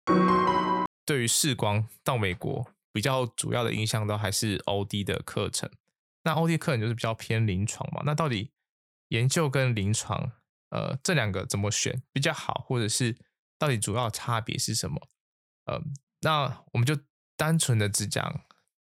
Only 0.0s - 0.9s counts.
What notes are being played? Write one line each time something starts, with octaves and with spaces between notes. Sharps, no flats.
D#3 F#3 B3 C#6
C6
B5